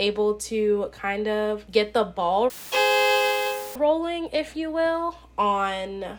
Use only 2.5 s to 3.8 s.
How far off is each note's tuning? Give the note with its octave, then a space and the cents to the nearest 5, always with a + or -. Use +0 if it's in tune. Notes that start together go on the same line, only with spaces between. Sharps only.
G#4 +0 C5 -15